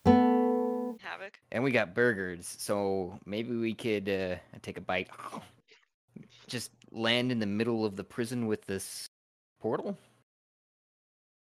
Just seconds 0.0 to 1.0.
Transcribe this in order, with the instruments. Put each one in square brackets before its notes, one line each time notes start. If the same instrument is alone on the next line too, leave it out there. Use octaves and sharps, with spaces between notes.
[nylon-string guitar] A3 B3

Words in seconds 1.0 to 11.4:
havoc. And we got burgers, so maybe we could uh, take a bite. Just land in the middle of the prison with this portal?